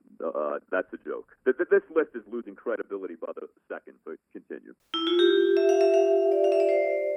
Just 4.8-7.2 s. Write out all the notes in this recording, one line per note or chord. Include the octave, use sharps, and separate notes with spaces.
E4
F4
G4
E5
F5
E5
F5
D5
F5
E5
D5
C5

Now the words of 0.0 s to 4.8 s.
Uh, that's a joke. Th- th- This list is losing credibility by the second. So continue.